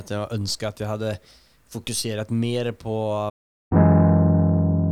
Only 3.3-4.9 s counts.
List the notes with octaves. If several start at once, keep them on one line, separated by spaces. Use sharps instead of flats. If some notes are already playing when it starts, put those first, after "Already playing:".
F#2 E3 G#3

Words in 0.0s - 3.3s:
at jeg ønsker at jeg hadde fokusert mer på,